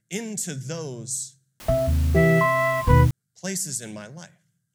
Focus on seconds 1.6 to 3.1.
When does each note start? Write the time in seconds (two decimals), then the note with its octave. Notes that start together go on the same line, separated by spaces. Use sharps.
1.68 C3 E5
1.87 D#2
2.15 E3 G4 E5
2.41 C6
2.87 D#2 B2 B4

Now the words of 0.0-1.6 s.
into those